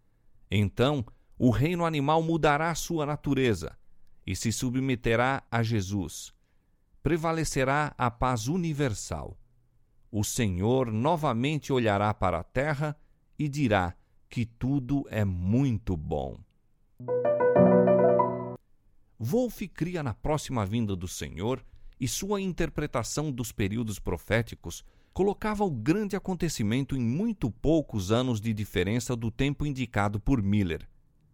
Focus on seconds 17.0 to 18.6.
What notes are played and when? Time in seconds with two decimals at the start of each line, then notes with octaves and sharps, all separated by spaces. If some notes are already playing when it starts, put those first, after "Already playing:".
Already playing: B2
17.08 B4
17.25 D5
17.40 B4
17.55 E2 B2 F#3 B3 D5
17.66 D5
17.71 B4
17.87 D5
17.98 B4
18.03 E5
18.08 D5
18.19 B5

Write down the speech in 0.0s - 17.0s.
Então, o reino animal mudará sua natureza e se submeterá a Jesus. Prevalecerá a paz universal o Senhor novamente olhará para a terra e dirá que tudo é muito bom.